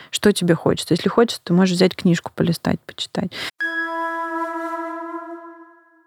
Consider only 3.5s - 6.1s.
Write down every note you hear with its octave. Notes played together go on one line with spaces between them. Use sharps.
E4 G#6